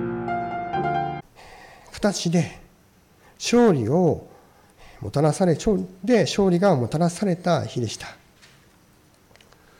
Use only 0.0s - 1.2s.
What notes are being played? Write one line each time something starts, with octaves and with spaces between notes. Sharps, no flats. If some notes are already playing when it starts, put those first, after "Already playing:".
Already playing: C2 A#2 F3
F5
F5
D2 D3 F3 G5
F5
G5